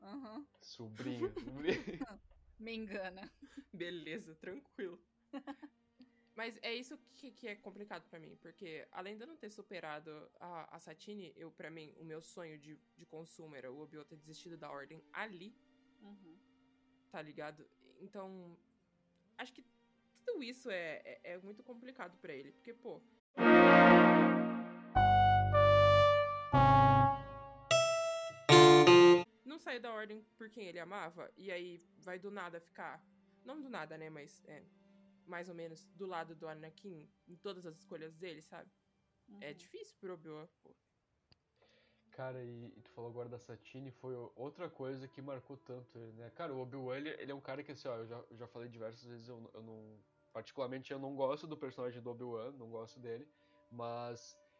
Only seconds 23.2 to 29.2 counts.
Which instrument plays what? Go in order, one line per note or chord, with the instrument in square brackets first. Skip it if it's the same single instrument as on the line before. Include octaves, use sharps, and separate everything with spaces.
[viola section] F3 A#3 C#4 D#4
[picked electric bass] G1 [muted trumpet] F#5
[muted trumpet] D5
[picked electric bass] G#1 C3 [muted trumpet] C#4
[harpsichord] E5
D3 F4
F3